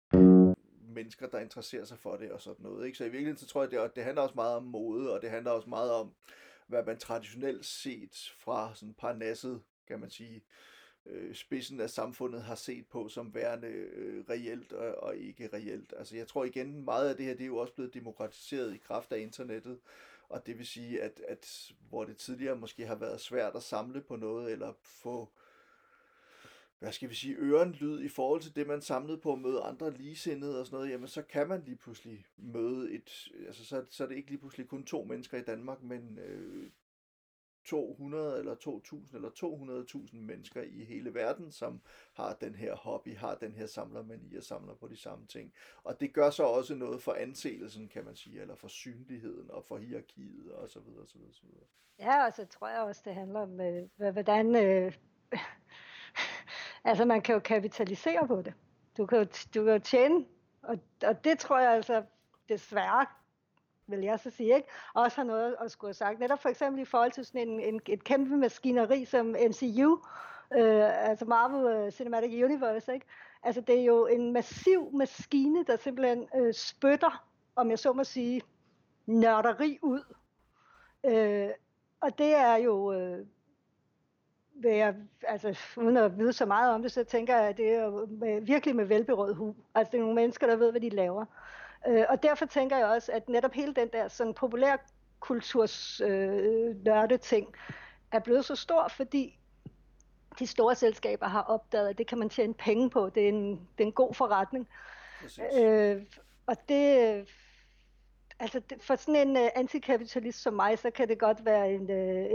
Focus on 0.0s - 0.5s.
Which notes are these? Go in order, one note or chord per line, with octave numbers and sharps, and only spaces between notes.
F#2